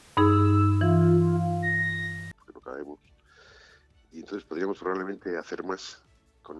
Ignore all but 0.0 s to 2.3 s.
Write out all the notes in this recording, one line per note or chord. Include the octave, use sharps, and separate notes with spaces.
G2 D#4 G#4 E6
E3 F4
A#6